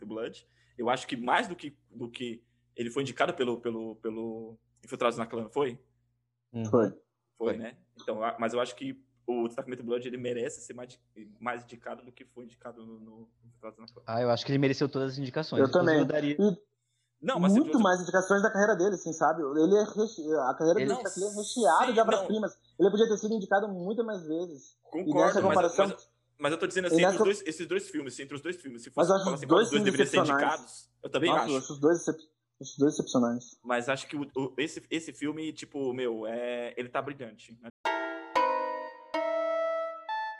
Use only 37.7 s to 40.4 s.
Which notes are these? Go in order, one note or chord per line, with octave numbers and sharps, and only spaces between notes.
E4 G4 A4 A#4
C4 D#4 B4 A#5
D#4 E5
A5